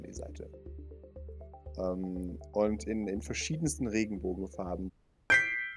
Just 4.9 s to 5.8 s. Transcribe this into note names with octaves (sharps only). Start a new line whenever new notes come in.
G6 B6 C7 D7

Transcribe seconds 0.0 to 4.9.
an die Seite. Ähm, und in, in verschiedensten Regenbogenfarben,